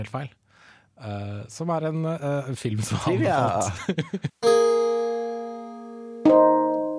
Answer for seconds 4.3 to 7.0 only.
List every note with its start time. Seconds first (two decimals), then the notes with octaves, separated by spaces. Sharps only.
4.43 A#3 G#4
6.25 D#4 C5